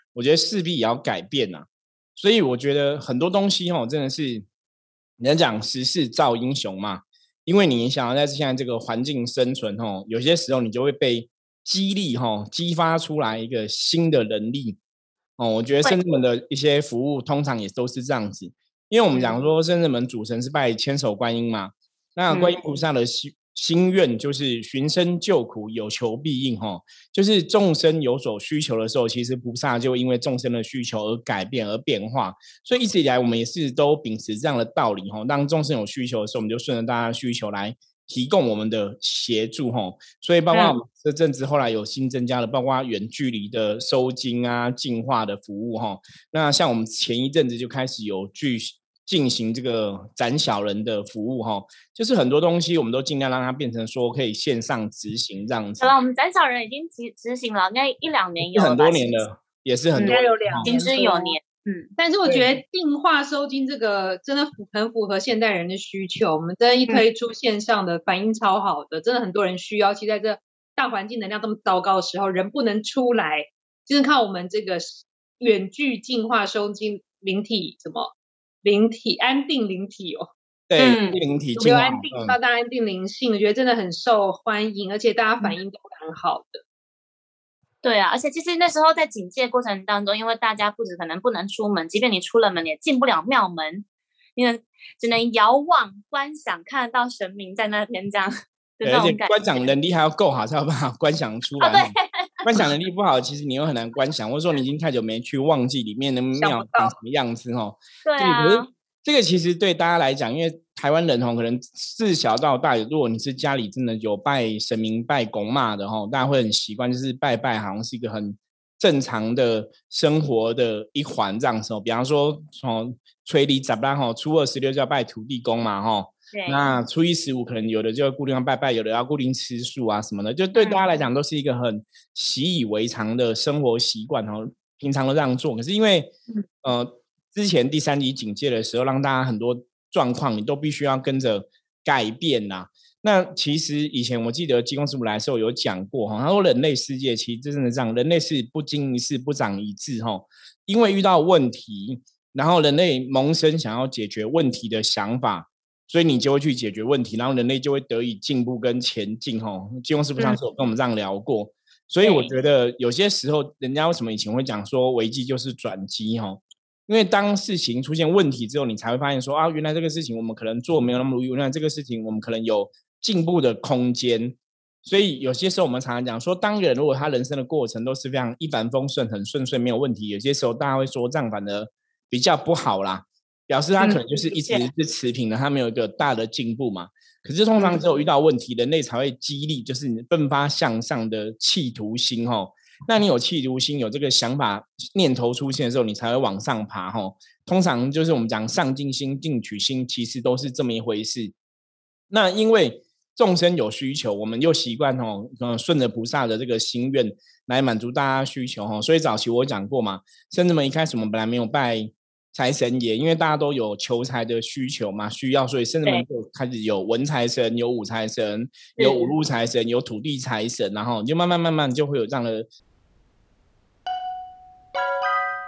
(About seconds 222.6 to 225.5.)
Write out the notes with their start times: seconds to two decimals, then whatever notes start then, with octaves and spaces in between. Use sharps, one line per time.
223.86 F#5
224.75 C#5 F#5 B5 F6 G#6
225.02 F#5 D#6 G6 B6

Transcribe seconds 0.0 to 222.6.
我觉得势必也要改变呐。所以我觉得很多东西，哈，真的是人家讲时势造英雄嘛。因为你想要在现在这个环境生存，哦，有些时候你就会被激励，哈，激发出来一个新的能力。哦，我觉得深圳门的一些服务通常也都是这样子。因为我们讲说深圳门主神是拜千手观音嘛，那观音菩萨的心愿就是寻声救苦，有求必应哈。就是众生有所需求的时候，其实菩萨就因为众生的需求而改变而变化。所以一直以来，我们也是都秉持这样的道理哈。当众生有需求的时候，我们就顺着大家的需求来提供我们的协助哈。所以包括这阵子后来有新增加的，包括远距离的收金啊、净化的服务哈。那像我们前一阵子就开始有具。进行这个斩小人的服务哈，就是很多东西我们都尽量让它变成说可以线上执行这样子。好了，我们斩小人已经执执行了，应该一两年有很多年了，也是很多应该有两年，之有年。嗯，但是我觉得净化收金这个真的符很符合现代人的需求。我们真的一推出线上的反应超好的，真的很多人需要。其实在这大环境能量这么糟糕的时候，人不能出来，就是靠我们这个远距净化收金灵体什么。灵体安定灵体哦，对，灵体有安定到大安定灵性，我觉得真的很受欢迎，而且大家反应都蛮好的。对啊，而且其实那时候在警戒过程当中，因为大家不止可能不能出门，即便你出了门也进不了庙门，你能只能遥望观想，看得到神明在那边这样。对，而且观想能力还要够好，才有办法观想出来。对。观想能力不好，其实你又很难观想，或者说你已经太久没去忘记里面的庙长什么样子哈。对啊。这个其实对大家来讲，因为台湾人哈，可能自小到大，如果你是家里真的有拜神明、拜公妈的哈，大家会很习惯，就是拜拜好像是一个很正常的生活的一环这样子。比方说，从初一十八哈，初二十六就要拜土地公嘛哈。那初一十五可能有的就固定要拜拜，有的要固定吃素啊什么的，就对大家来讲都是一个很习以为常的生活习惯然后，平常都这样做。可是因为呃之前第三级警戒的时候，让大家很多状况你都必须要跟着改变呐。那其实以前我记得济公师傅来的时候有讲过哈，他说人类世界其实真的这样，人类是不经一事不长一智哈，因为遇到问题，然后人类萌生想要解决问题的想法。所以你就会去解决问题，然后人类就会得以进步跟前进。哈，金庸师傅上次有跟我们这样聊过，所以我觉得有些时候，人家为什么以前会讲说危机就是转机？哈，因为当事情出现问题之后，你才会发现说啊，原来这个事情我们可能做没有那么如意，原来这个事情我们可能有进步的空间。所以有些时候我们常常讲说，当人如果他人生的过程都是非常一帆风顺、很顺遂、没有问题，有些时候大家会说这样反而比较不好啦。表示他可能就是一直是持平的，他没有一个大的进步嘛。可是通常只有遇到问题，人类才会激励，就是你奋发向上的企图心哦。那你有企图心，有这个想法念头出现的时候，你才会往上爬吼。通常就是我们讲上进心、进取心，其实都是这么一回事。那因为众生有需求，我们又习惯哦，嗯，顺着菩萨的这个心愿来满足大家需求哦。所以早期我讲过嘛，甚至们一开始我们本来没有拜。财神爷，因为大家都有求财的需求嘛，需要，所以甚至们就开始有文财神、有武财神、有五路财神、有土地财神，然后就慢慢慢慢就会有这样的。